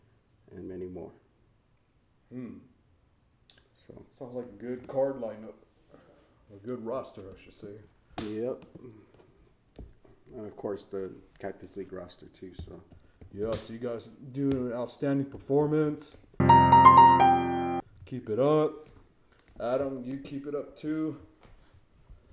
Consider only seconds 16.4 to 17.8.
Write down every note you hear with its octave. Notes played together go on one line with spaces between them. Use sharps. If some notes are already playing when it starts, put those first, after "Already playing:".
Already playing: F2 C3 G3
A#5
A#5
C6
A#5
G5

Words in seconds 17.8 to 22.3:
Keep it up. Adam, you keep it up too.